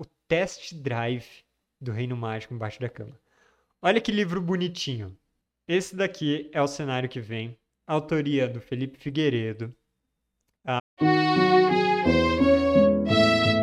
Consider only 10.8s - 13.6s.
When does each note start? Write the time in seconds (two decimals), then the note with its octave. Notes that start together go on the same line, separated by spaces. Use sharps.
11.01 D#3 F#4
11.36 F#3
11.71 F#3 G#4
12.05 E2 C5
12.40 C#4 C#5
12.75 G#3
13.10 A2 E5
13.45 A2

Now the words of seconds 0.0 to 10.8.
o test drive do Reino Mágico embaixo da cama. Olha que livro bonitinho. Esse daqui é o cenário que vem. Autoria do Felipe Figueiredo. A